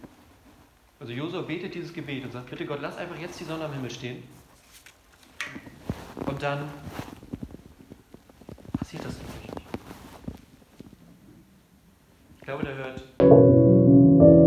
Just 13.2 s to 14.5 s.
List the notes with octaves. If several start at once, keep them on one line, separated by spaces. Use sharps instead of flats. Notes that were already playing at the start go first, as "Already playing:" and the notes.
Already playing: E2 C#3 F#3 B4 C#5
E1 C#5
E2
F#3
C#3
E1
E2 D5